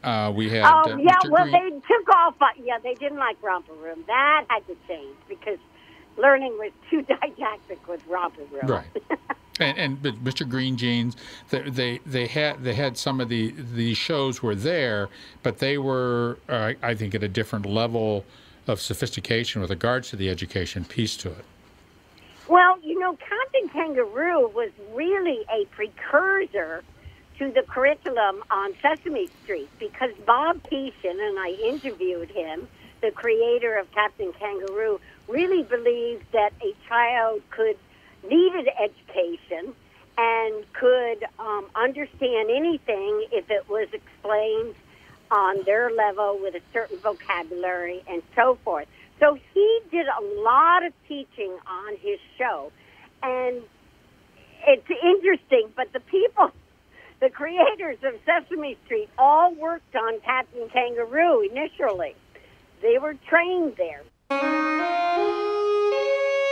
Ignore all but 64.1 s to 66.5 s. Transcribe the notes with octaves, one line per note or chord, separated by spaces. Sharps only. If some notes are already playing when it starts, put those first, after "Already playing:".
C#4
D#4
F4
G#4
C#5